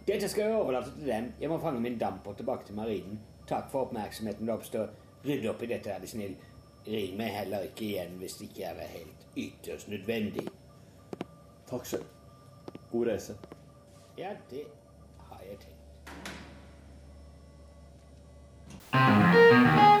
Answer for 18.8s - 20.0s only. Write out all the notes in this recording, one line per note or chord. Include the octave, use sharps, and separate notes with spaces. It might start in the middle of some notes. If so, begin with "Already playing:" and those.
C3
G#2
F2
A#4
B2
D#2
G#4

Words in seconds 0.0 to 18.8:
Dette skal jeg overlate til dem. Jeg må fange min damper tilbake til marinen. Takk for oppmerksomheten, Lobster. Rydd opp i dette, er du snill. Ring meg heller ikke igjen hvis det ikke er helt ytterst nødvendig. Takk selv. God reise. Ja, det har jeg tenkt.